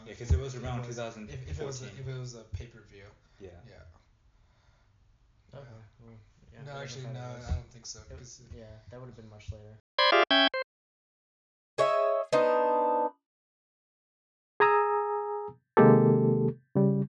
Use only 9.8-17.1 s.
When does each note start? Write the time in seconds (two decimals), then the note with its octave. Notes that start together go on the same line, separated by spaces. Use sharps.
9.99 C5 D5 B5 C6 G#6
10.12 F4 G4 G#4 D5 E5 F5
10.31 C#4 E5 G5 G6 G#6
10.54 C5
11.78 G#4 C#5 D#5 E5
12.33 B3 D4 D#4 C5
14.60 G#4 G#5 A#5 D#6 E6
15.77 C3 D#3 G#3 A#3 G4 A4
16.75 C#3 G3